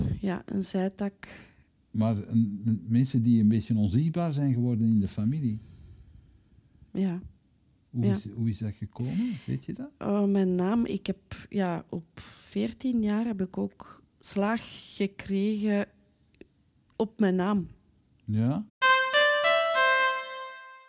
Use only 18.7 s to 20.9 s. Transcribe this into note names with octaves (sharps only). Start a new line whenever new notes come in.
C5
D5
E5
C5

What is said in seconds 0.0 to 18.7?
ja, een zijtak. Maar een- mensen die een beetje onzichtbaar zijn geworden in de familie. Ja. Hoe, Ja. is, hoe is dat gekomen? Weet je dat? Oh, mijn naam, ik heb ja, op 14 jaar heb ik ook slaag gekregen op mijn naam. Ja?